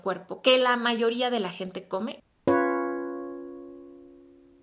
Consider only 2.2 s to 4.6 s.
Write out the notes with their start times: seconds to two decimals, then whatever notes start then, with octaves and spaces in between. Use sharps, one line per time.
2.47 C#4 F4 B4 C#5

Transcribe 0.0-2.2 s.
cuerpo que la mayoría de la gente come